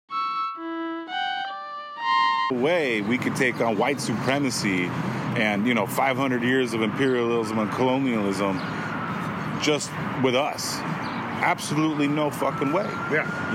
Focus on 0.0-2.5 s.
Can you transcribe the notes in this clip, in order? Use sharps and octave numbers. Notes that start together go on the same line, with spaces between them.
C#6 E6
E4
F#5 G5
D5
A#5 C6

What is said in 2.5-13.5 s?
way we could take on white supremacy and, you know, 500 years of imperialism and colonialism just with us. Absolutely no fucking way. Yeah.